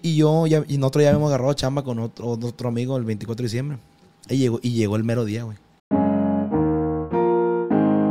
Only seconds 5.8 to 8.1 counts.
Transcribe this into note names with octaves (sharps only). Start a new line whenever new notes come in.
F#2 C#3 G#3 C#4
D#2 D#3 A#3
F3 A#3 F4 A#4
G#2 D#3 G#3 C4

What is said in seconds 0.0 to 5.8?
y yo, ya, y nosotros ya habíamos agarrado chamba con otro, otro amigo el 24 de diciembre. Y llegó, y llegó el mero día, güey.